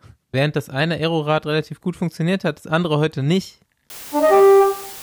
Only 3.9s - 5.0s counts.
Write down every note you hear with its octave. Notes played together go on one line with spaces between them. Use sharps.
D4
D#5
G4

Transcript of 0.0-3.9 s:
Während das eine Aerorad relativ gut funktioniert hat, das andere heute nicht.